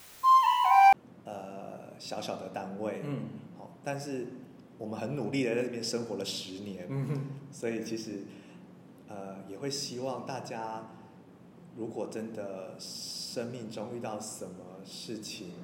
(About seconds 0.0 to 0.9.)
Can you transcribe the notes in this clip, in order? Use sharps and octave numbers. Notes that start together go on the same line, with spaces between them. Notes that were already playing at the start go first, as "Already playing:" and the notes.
C6
A5
B5
F#5
G5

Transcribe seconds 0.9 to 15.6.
呃小小的单位，嗯，好，但是我们很努力的在这边生活了十年，嗯哼，所以其实呃也会希望大家，如果真的生命中遇到什么事情，